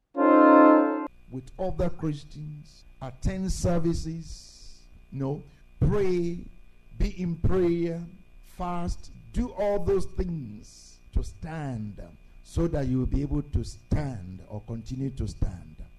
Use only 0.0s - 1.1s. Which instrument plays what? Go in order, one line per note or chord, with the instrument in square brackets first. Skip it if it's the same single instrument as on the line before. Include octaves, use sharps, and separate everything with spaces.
[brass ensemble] C#4 D#4 F4 A4 C5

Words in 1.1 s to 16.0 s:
with other Christians, attend services, you know, pray, be in prayer, fast, do all those things to stand so that you will be able to stand or continue to stand.